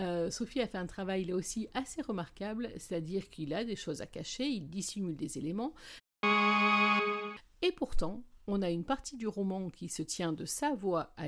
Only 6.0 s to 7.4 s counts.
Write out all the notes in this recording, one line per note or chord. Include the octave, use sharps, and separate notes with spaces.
G#3 C#6 D#6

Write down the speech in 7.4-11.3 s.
et pourtant, on a une partie du roman qui se tient de sa voix à